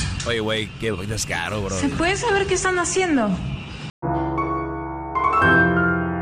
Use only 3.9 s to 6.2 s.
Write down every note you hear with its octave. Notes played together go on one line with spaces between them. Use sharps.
C#2 C#3 E3
C#6
C6
C#6
E6
F2 C3 E3 G6
F6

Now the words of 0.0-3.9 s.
Oye, güey, qué descaro, bro. ¿Se puede saber qué están haciendo?